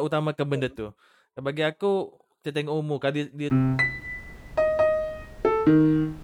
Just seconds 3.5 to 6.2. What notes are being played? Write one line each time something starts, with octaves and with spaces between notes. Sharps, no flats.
C3
B6
D#5
D#5
A4
D#3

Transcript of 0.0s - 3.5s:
utamakan benda tu. Bagi aku kita tengok umur. Kalau dia, dia